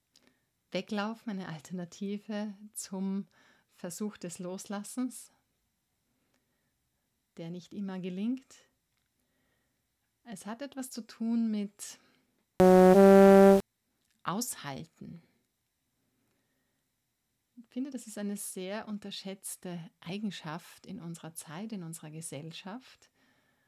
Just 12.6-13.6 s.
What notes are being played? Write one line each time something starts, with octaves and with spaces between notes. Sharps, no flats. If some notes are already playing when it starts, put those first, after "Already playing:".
Already playing: F#3
G3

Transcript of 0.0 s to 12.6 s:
Weglaufen, eine Alternative zum Versuch des Loslassens, der nicht immer gelingt. Es hat etwas zu tun mit